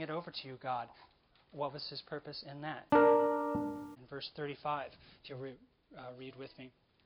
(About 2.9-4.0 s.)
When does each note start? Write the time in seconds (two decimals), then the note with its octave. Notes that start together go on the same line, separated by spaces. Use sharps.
2.92 D4 A#4